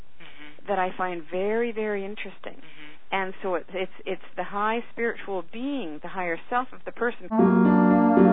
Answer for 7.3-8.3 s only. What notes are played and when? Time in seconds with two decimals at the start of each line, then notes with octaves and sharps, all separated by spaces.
7.31 A3
7.38 F#3 A#3
7.65 D4
7.90 D4
8.17 F#3